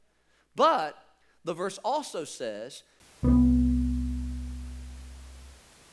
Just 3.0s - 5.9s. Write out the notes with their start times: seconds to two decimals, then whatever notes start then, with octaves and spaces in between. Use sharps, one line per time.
3.23 C2 B3